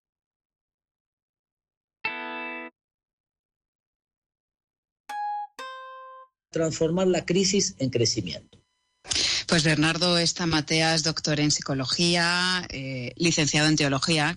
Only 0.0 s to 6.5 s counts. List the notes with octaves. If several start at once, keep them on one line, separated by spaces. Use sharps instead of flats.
B3 E4 A4
G#5
C5